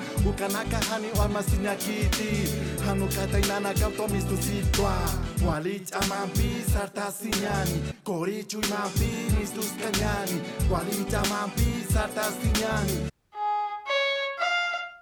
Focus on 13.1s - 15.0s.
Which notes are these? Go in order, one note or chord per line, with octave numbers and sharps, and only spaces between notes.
G#4
C#5
F5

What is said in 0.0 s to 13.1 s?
Ukanaka hani alma siñakiti. Hanukata kapto amistusitwa. Wali chamampi sarta siñani. Korichu y mampi mistus cañani. Wali chamampi sarta siñani.